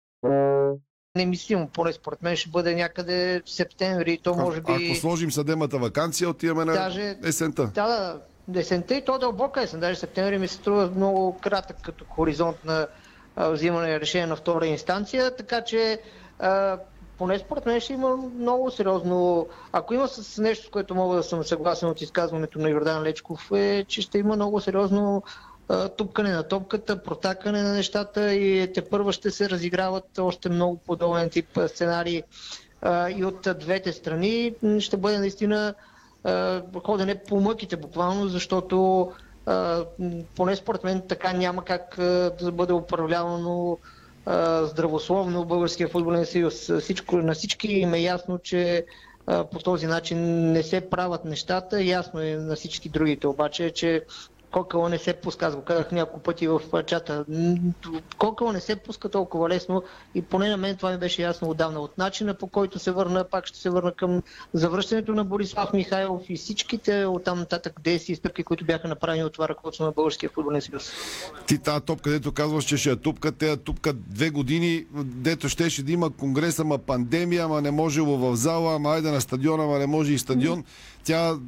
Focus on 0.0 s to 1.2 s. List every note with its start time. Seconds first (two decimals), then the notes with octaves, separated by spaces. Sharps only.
0.24 B2
0.28 C#3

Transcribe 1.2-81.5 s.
немислимо. Поне според мен ще бъде някъде в септември. То може би... Ако сложим съдемата вакансия, отиваме на даже, есента. Да, да, есента и то дълбока есен. Даже септември ми се струва много кратък като хоризонт на а, взимане решение на втора инстанция, така че а, поне според мен ще има много сериозно. Ако има с нещо, с което мога да съм съгласен от изказването на Йордан Лечков, е, че ще има много сериозно тупкане на топката, протакане на нещата и те първа ще се разиграват още много подобен тип сценарии и от двете страни. Ще бъде наистина ходене по мъките буквално, защото поне според мен така няма как да бъде управлявано здравословно Българския футболен съюз. Всичко, на всички им е ясно, че по този начин не се правят нещата. Ясно е на всички другите обаче, че Кокъл не се пуска, аз го казах няколко пъти в чата. Кокъл не се пуска толкова лесно и поне на мен това ми беше ясно отдавна. От начина по който се върна, пак ще се върна към завръщането на Борислав Михайлов и всичките оттам нататък действия и стъпки, които бяха направени от това ръководство на Българския футболен съюз. Ти тази топка, дето казваш, че ще я тупка, те тупка две години, дето щеше да има конгрес, ама пандемия, ама не можело в зала, ама айде на стадиона, ама не може и стадион. Тя